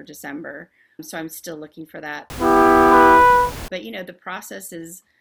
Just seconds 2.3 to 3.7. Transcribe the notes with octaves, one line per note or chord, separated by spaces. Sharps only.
B3 E4 G4
B4